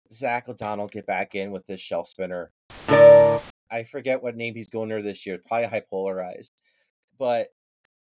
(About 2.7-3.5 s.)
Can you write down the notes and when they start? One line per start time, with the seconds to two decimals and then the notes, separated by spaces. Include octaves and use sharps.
2.88 A2 D3 A#4 D5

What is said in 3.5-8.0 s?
I forget what name he's going under this year. Probably high polarized, but